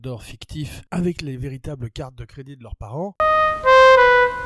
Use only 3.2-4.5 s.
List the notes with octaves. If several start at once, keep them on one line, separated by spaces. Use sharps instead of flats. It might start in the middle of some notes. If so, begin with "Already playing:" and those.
Already playing: D#5
C5
B4